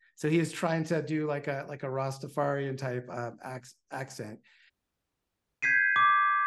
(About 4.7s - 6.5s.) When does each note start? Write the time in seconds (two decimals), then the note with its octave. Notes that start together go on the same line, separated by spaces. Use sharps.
5.62 G6 G#6 B6 C7 D#7
5.96 D6